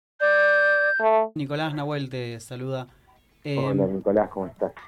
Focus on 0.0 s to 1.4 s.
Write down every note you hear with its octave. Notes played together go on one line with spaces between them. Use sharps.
D5 G6
A3